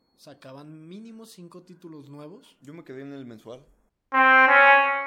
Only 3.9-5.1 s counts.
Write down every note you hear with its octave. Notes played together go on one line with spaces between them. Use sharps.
C4
C#4